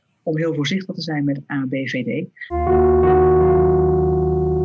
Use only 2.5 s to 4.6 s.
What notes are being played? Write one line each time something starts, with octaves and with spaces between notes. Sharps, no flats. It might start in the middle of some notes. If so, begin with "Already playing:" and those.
Already playing: D#2 F4
D#2 F#4
D#3 F#4
F#3 F4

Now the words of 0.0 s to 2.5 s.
om heel voorzichtig te zijn met ABVD.